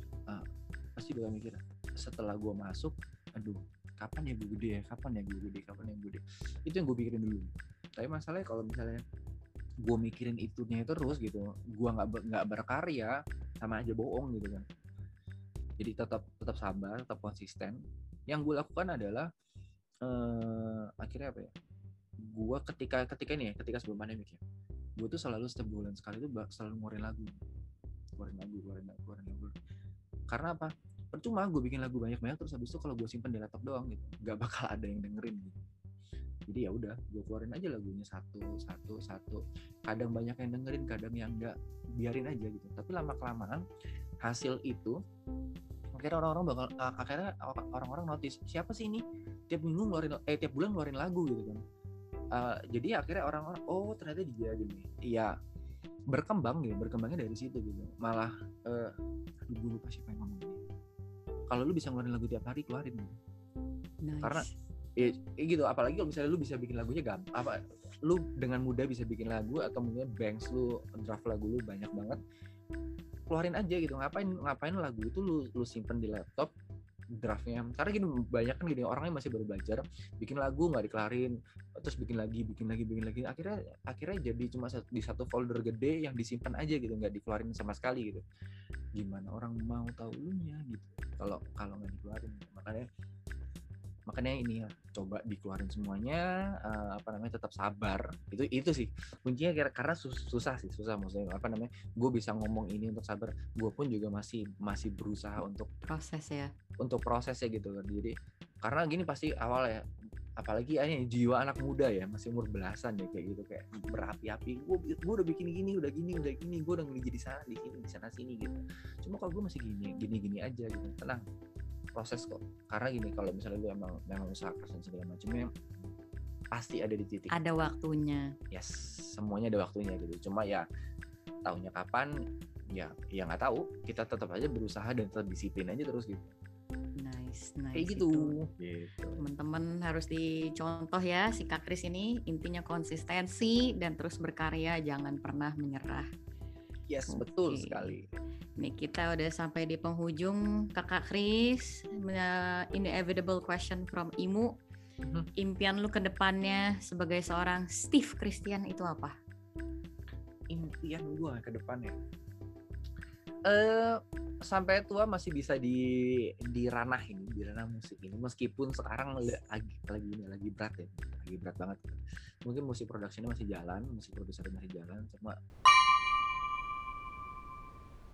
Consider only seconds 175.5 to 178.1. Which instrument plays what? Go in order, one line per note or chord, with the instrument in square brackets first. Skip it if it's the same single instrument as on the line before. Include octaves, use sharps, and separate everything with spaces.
[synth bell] C6 D6 D7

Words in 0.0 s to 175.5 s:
uh, pasti bakal mikir setelah gue masuk aduh kapan ya gue gede ya? Kapan ya gue gede? Kapan ya gue gede? Itu yang gue pikirin dulu. Tapi masalahnya kalau misalnya gue mikirin itunya terus gitu gue nggak nggak berkarya sama aja bohong gitu kan. Jadi tetap tetap sabar tetap konsisten. Yang gue lakukan adalah uh, akhirnya apa ya? Gue ketika ketika ini ya ketika sebelum pandemi ya gue tuh selalu setiap bulan sekali tuh selalu ngeluarin lagu. Ngeluarin lagu ngeluarin lagu ngeluarin lagu karena apa? Percuma gue bikin lagu banyak-banyak terus habis itu kalau gue simpen di laptop doang gitu nggak bakal ada yang dengerin gitu. Jadi ya udah gue keluarin aja lagunya satu satu satu. Kadang banyak yang dengerin kadang yang enggak biarin aja gitu. Tapi lama kelamaan hasil itu akhirnya orang-orang bakal akhirnya orang-orang notice siapa sih ini? Tiap minggu ngeluarin eh tiap bulan ngeluarin lagu gitu kan. Uh, jadi akhirnya orang-orang oh ternyata dia gini. Iya berkembang gitu berkembangnya dari situ gitu malah uh, aduh gue lupa siapa yang ngomong kalau lu bisa ngeluarin lagu tiap hari keluarin gitu. nice. karena ya, ya gitu apalagi kalau misalnya lu bisa bikin lagunya gampang apa lu dengan mudah bisa bikin lagu atau mungkin banks lu draft lagu lu banyak banget keluarin aja gitu ngapain ngapain lagu itu lu lu simpen di laptop draftnya. Karena gini banyak kan gini orangnya masih baru belajar bikin lagu nggak dikelarin terus bikin lagi bikin lagi bikin lagi. Akhirnya akhirnya jadi cuma di satu folder gede yang disimpan aja gitu nggak dikeluarin sama sekali gitu. Gimana orang mau tahu lu nya gitu kalau kalau nggak dikeluarin. Makanya makanya ini ya coba dikeluarin semuanya uh, apa namanya tetap sabar. Itu itu sih kuncinya kira karena susah sih susah maksudnya. Apa namanya gue bisa ngomong ini untuk sabar gue pun juga masih masih berusaha untuk proses ya. untuk prosesnya gitu kan jadi karena gini pasti awal ya apalagi ini jiwa anak muda ya masih umur belasan ya kayak gitu kayak berapi-api gue gue udah bikin gini udah gini udah gini gue udah ngeli di sana di sini di sana sini gitu. Cuma kalau gue masih gini gini gini aja gitu tenang proses kok karena gini kalau misalnya lu emang memang usaha keras dan segala macamnya pasti ada di titik ada waktunya yes semuanya ada waktunya gitu cuma ya tahunya kapan ya ya nggak tahu kita tetap aja berusaha dan tetap disiplin aja terus gitu nice Nice. Kayak gitu. gitu. Teman-teman harus dicontoh ya si Kak Kris ini intinya konsistensi dan terus berkarya, jangan pernah menyerah. Yes, Oke. betul sekali. Nih kita udah sampai di penghujung Kakak Kris. Nah, Inevitable question from Imu. Mhm. Impian lu ke depannya sebagai seorang Steve Christian itu apa? Impian gue ke depannya. Eh sampai tua masih bisa di di ranah ini, di ranah musik ini. Meskipun sekarang lagi lagi ini lagi berat ya, lagi berat banget. Mungkin musik produksinya masih jalan, musik produsernya masih jalan, cuma